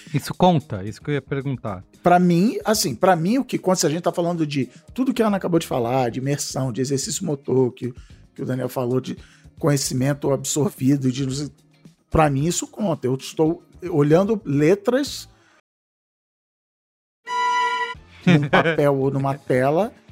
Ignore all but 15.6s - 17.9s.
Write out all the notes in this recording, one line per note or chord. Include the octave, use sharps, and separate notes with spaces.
A#4 B5